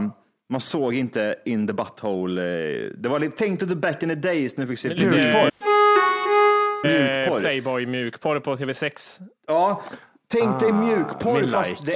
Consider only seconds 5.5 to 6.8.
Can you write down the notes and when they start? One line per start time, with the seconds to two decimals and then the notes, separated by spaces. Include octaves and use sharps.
5.63 G#4
5.95 F#4
6.28 G#4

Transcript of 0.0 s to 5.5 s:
um, man såg inte in the butthole. eh, Det var lite, tänkte du back in the days när du fick se mjukporr?